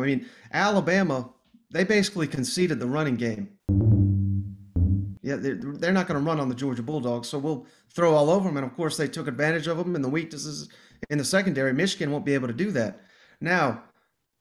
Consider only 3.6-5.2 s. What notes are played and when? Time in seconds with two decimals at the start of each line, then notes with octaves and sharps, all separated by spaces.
3.69 G2
3.81 A2
3.92 G2
4.76 F2
4.84 G2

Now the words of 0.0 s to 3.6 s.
I mean, Alabama, they basically conceded the running game.